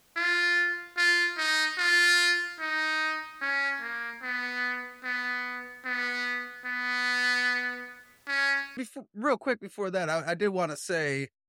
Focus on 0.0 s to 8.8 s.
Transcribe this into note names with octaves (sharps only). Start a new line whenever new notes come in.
F4
F4
D#4
F4
D#4
C#4
A#3
B3
B3
B3
B3
C#4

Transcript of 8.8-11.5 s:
before, real quick before that, I, I did want to say,